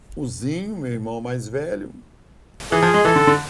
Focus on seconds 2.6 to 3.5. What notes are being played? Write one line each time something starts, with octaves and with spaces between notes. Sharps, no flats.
E3 G#4
F3
G#3
E3 A4
D3
D3